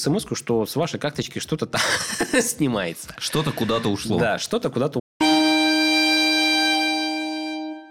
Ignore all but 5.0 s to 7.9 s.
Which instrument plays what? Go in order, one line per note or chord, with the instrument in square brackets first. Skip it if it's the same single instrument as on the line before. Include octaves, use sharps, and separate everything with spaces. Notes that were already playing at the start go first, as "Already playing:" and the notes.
[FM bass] D#4 [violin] G5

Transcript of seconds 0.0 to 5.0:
смс что с вашей карточки что-то там снимается. Что-то куда-то ушло. Да, что-то куда-то